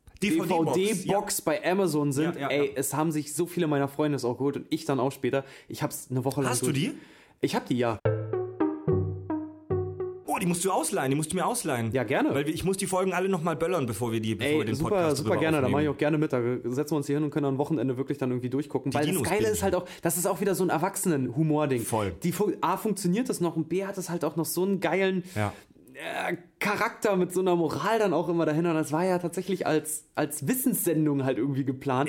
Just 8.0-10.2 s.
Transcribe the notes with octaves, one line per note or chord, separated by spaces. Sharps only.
A2 A4 C5
F#4
D#4 G4
G2 D#3 F#4
D#4
G2 D#3 F#4
F#4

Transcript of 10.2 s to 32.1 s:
Oh, die musst du ausleihen, die musst du mir ausleihen. Ja, gerne. Weil wir- ich muss die Folgen alle nochmal böllern, bevor wir die, bevor wir Ey, den super, Podcast super gerne, da mache ich auch gerne mit. Da setzen wir uns hier hin und können am Wochenende wirklich dann irgendwie durchgucken. Weil Dinos das Geile ist halt auch, das ist auch wieder so ein Erwachsenen-Humor-Ding. Voll. Die, A, funktioniert das noch und B, hat es halt auch noch so einen geilen Ja. äh, Charakter mit so einer Moral dann auch immer dahinter. Und das war ja tatsächlich als, als Wissenssendung halt irgendwie geplant.